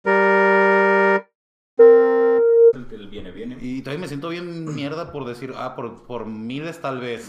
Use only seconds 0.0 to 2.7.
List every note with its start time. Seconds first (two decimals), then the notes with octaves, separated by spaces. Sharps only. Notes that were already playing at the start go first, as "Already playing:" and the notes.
0.06 G3 A#4
1.79 C4 A#4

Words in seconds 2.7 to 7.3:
el que viene, viene. Y todavía me siento bien mierda por decir, ah, por, por miles tal vez.